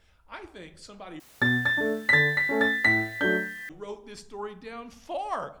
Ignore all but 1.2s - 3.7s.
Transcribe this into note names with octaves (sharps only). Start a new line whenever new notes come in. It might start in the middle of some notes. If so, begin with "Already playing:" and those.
B2 A6
A6
A3 D4
B6
D3 A6
B6
A3 C#4
A6
A2 B6
F#3 A3 D4 G6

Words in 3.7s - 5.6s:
wrote this story down for